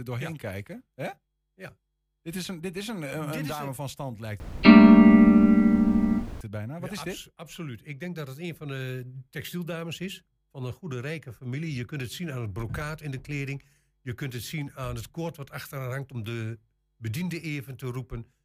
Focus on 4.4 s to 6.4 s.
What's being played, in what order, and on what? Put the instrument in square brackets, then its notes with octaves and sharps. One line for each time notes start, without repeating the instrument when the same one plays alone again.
[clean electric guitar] G3 A3 A#3 D4